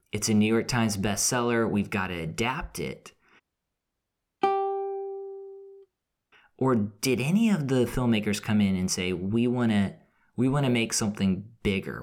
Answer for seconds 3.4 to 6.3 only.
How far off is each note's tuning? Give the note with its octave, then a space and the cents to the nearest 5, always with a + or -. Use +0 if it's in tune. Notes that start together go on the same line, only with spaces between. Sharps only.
G4 +0